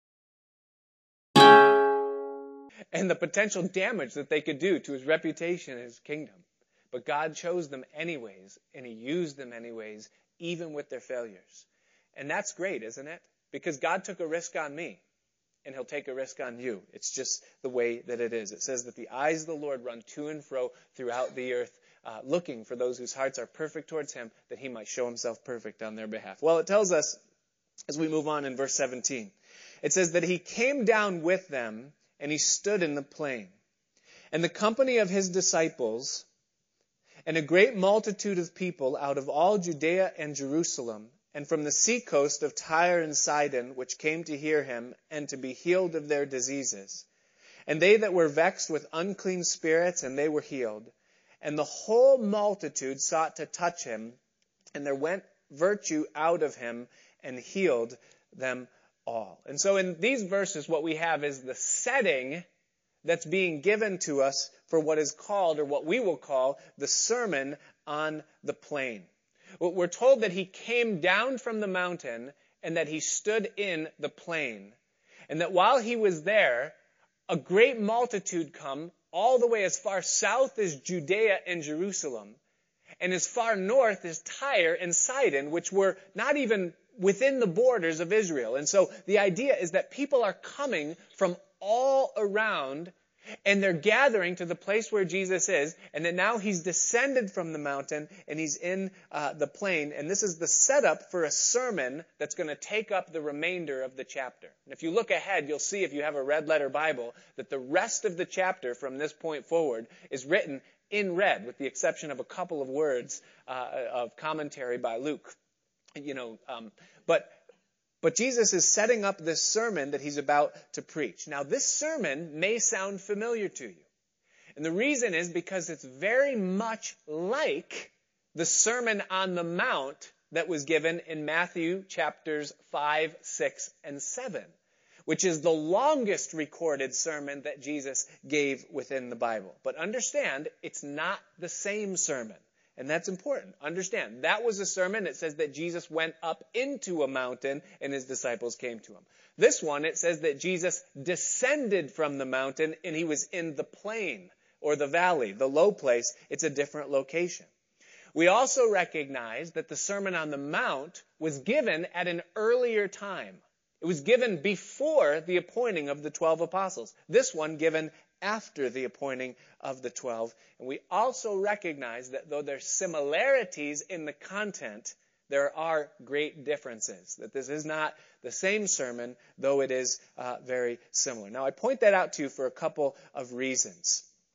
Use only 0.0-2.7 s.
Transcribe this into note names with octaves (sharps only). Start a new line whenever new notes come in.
C#4 G#4 E5 G5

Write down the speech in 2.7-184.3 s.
and the potential damage that they could do to his reputation and his kingdom. But God chose them anyways, and he used them anyways, even with their failures. And that's great, isn't it? Because God took a risk on me, and he'll take a risk on you. It's just the way that it is. It says that the eyes of the Lord run to and fro throughout the earth, uh, looking for those whose hearts are perfect towards him, that he might show himself perfect on their behalf. Well, it tells us, as we move on in verse 17, it says that he came down with them and he stood in the plain. And the company of his disciples and a great multitude of people out of all Judea and Jerusalem and from the seacoast of Tyre and Sidon, which came to hear him and to be healed of their diseases. And they that were vexed with unclean spirits, and they were healed. And the whole multitude sought to touch him, and there went virtue out of him and healed them all. And so in these verses, what we have is the setting that's being given to us for what is called, or what we will call, the Sermon on the Plain. We're told that he came down from the mountain and that he stood in the plain. And that while he was there, a great multitude come all the way as far south as Judea and Jerusalem, and as far north as Tyre and Sidon, which were not even within the borders of Israel. And so the idea is that people are coming from all around And they're gathering to the place where Jesus is, and then now he's descended from the mountain and he's in uh, the plain. And this is the setup for a sermon that's going to take up the remainder of the chapter. And if you look ahead, you'll see if you have a red letter Bible that the rest of the chapter from this point forward is written in red, with the exception of a couple of words uh, of commentary by Luke. You know, um, but but Jesus is setting up this sermon that he's about to preach. Now, this sermon may sound familiar to you. And the reason is because it's very much like the Sermon on the Mount that was given in Matthew chapters 5, 6, and 7, which is the longest recorded sermon that Jesus gave within the Bible. But understand, it's not the same sermon. And that's important. Understand, that was a sermon that says that Jesus went up into a mountain and his disciples came to him. This one, it says that Jesus descended from the mountain and he was in the plain or the valley, the low place. It's a different location. We also recognize that the Sermon on the Mount was given at an earlier time. It was given before the appointing of the twelve apostles. This one given after the appointing of the twelve. And we also recognize that though there's similarities in the content, there are great differences. That this is not the same sermon, though it is uh, very similar. Now, I point that out to you for a couple of reasons.